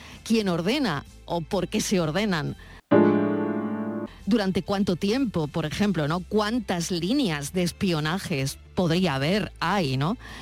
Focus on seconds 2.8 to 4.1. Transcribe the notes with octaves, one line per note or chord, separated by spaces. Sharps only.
A2 F3 G#3 D4